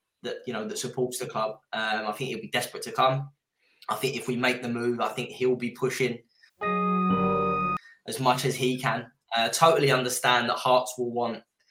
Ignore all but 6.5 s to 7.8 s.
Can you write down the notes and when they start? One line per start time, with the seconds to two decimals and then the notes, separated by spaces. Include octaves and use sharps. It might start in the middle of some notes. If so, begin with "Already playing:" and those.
6.61 F#3 G#4 D#5 D#6 A#6
7.10 G1 G2 G3 A#4 F#7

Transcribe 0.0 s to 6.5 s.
that you know that supports the club. Um, I think he'll be desperate to come. I think if we make the move, I think he'll be pushing